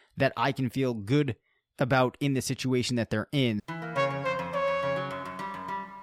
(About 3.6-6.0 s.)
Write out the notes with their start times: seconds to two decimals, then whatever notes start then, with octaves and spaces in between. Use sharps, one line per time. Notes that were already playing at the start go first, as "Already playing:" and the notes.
3.68 E3
3.82 A#3
3.96 C#3 C#5
4.10 F2
4.25 F2 C5
4.39 F2
4.53 F2 C#5
4.68 F2
4.83 C#3
4.96 F#3
5.11 F#2
5.25 F#2
5.39 G3
5.54 F#2
5.68 G3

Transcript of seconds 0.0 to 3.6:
that I can feel good about in the situation that they're in.